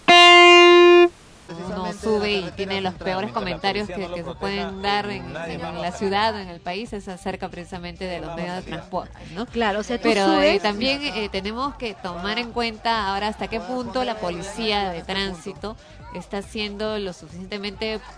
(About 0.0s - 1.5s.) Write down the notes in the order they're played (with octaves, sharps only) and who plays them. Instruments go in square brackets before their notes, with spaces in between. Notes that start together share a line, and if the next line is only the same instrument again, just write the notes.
[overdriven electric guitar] F4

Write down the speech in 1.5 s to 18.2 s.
uno sube y tiene los peores comentarios que, se pueden dar en, la ciudad en el país, es acerca precisamente de los medios de transporte, ¿no? Claro, o sea, tú Pero eh, también eh, tenemos que tomar en cuenta ahora hasta qué punto la policía de tránsito está siendo lo suficientemente,